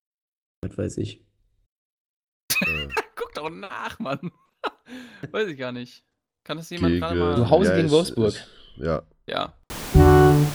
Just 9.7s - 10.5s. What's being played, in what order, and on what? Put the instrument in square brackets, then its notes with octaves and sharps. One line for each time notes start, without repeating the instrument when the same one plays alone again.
[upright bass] E2 [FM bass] D3 [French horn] F#4